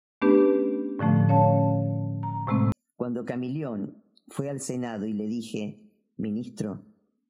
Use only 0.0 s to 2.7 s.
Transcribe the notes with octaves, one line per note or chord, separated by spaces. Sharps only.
A3 B3 C#4 D4 G4 B4
A2 D3 F3 A3
C#4 C#5 F5 A5
A#5
A2 C3 G#3 A3 C4